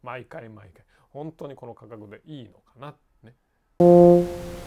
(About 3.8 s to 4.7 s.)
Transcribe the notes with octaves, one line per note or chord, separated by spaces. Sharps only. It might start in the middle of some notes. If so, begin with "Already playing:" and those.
Already playing: F3